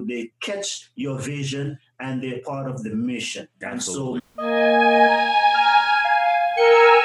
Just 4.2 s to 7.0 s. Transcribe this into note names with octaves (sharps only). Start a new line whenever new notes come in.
A#3 D#5 G#5
A#5
F6
F5
A#4 G5 G#5 A#5 E6 C#7